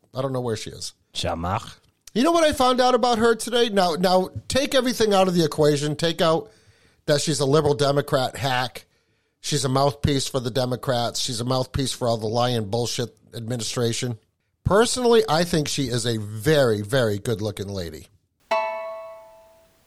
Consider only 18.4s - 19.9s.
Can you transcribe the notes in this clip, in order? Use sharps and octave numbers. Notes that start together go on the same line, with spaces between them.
E5 A5 B5 C#6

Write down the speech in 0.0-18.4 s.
I don't know where she is. Shamach. You know what I found out about her today? Now, now take everything out of the equation. Take out that she's a liberal Democrat hack. She's a mouthpiece for the Democrats. She's a mouthpiece for all the lying bullshit administration. Personally, I think she is a very, very good looking lady.